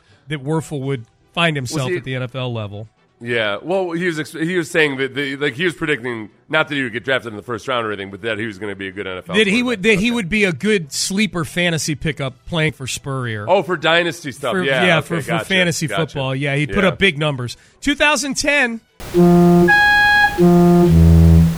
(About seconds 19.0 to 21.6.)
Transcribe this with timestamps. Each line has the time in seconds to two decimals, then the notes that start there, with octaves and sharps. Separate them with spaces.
19.16 F3
19.68 G#5
20.40 F3
20.88 E2